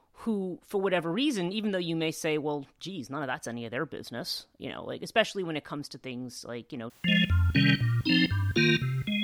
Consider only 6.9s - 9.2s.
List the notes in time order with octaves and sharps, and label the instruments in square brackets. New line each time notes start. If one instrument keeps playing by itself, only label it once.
[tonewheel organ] F3 G#3
F2
C3 D#3 G3 C#4
A#2
F3 C4 D#4
G2
D#3 A#3 F4
C3
G#3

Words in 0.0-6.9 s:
who, for whatever reason, even though you may say, well, geez, none of that's any of their business, you know, like especially when it comes to things like you know